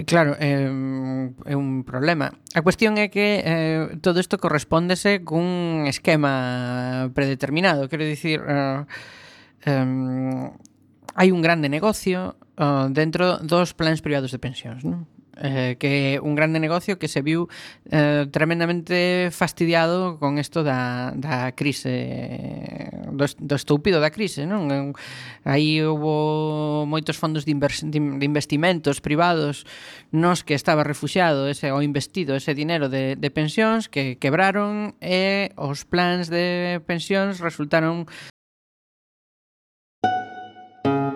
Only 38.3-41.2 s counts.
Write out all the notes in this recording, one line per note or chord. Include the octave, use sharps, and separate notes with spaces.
F#5
C#3